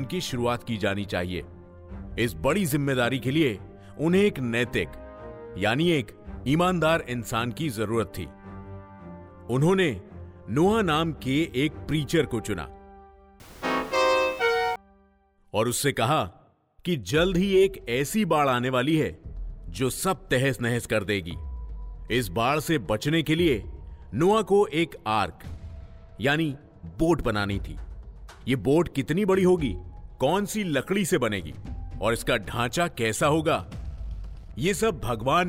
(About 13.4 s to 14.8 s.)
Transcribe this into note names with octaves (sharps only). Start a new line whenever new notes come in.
E3 F#3 A3 C4 C#4 D#4
D#4 F#4 G4 C5
A#4 F#5